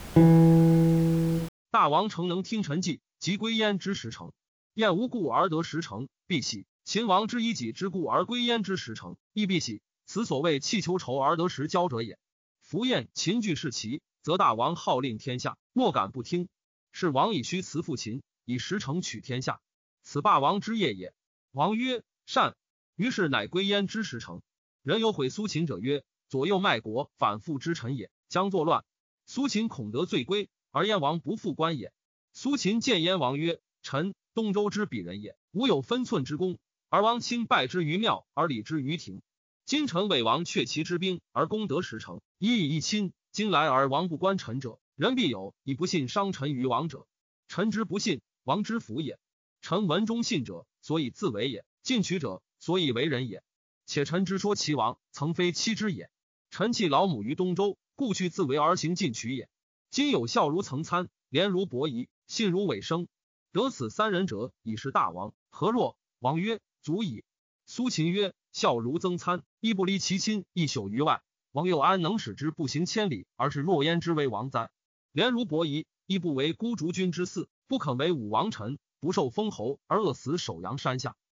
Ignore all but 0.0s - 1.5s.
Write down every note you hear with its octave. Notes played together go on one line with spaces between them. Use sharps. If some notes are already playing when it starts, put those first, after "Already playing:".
E3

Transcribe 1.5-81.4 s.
大王诚能听臣计，即归燕之十城。燕无故而得十城，必喜。”秦王之以己之故而归燕之时成，亦必喜。此所谓弃求仇而得时交者也。夫燕秦惧是齐，则大王号令天下，莫敢不听。是王以虚辞父秦，以实成取天下，此霸王之业也。王曰：“善。”于是乃归燕之时成。人有毁苏秦者曰：“左右卖国，反复之臣也，将作乱。”苏秦恐得罪归，而燕王不复官也。苏秦见燕王曰：“臣东周之鄙人也，无有分寸之功。”而王亲拜之于庙，而礼之于庭。今臣为王却其之兵，而功得十成，以以一亲。今来而王不观臣者，人必有以不信伤臣于王者。臣之不信，王之福也。臣闻忠信者，所以自为也；进取者，所以为人也。且臣之说齐王，曾非欺之也。臣弃老母于东周，故去自为而行进取也。今有孝如曾参，廉如伯夷，信如尾生，得此三人者，已是大王。何若？王曰。足矣。苏秦曰：“孝如曾参，亦不离其亲，一宿于外。王又安能使之不行千里，而是若焉之为王哉？廉如伯夷，亦不为孤竹君之嗣，不肯为武王臣，不受封侯而饿死首阳山下。